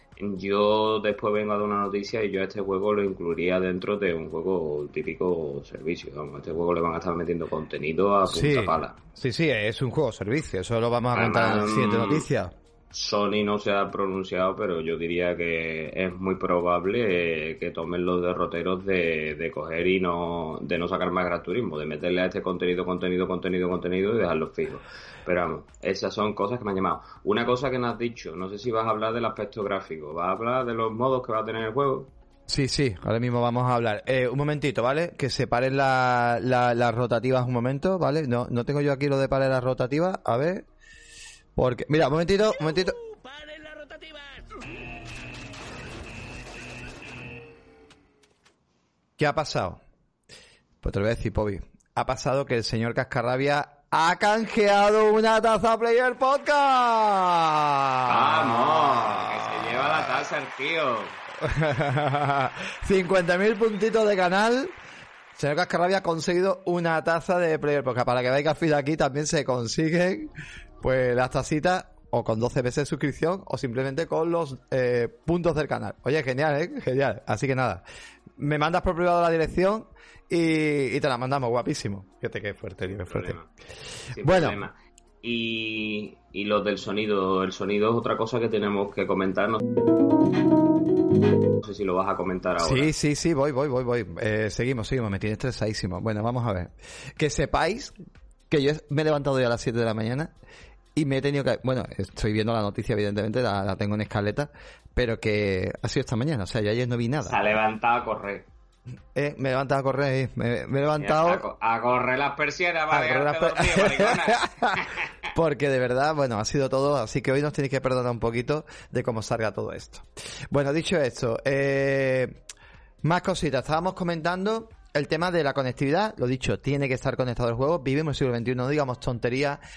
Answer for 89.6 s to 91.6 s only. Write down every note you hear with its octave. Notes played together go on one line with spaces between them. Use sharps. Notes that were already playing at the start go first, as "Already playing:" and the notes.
Already playing: A#2 G#3 B3 B4
A#4
E4
C#4
D#4
C#3 F#3 B3 E4
D#4
E4
D#4
E4
D#4
F#4
E4
G#2 D#3 G#3 B3 F#4
G#4
A#4
B4